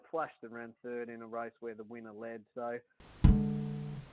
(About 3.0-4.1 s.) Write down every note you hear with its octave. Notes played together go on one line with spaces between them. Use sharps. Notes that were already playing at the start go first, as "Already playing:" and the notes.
D3 G#3